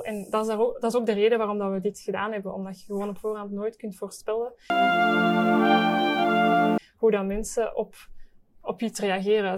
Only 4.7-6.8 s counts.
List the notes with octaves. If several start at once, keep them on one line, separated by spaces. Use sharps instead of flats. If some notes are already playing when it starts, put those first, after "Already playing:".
Already playing: G3 C4 E4 F5
F3 A3 D4
G5
G5
F3 A3 D4 F5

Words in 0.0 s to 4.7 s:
En dat is, ook, dat is ook de reden waarom dat we dit gedaan hebben. Omdat je gewoon op voorhand nooit kunt voorspellen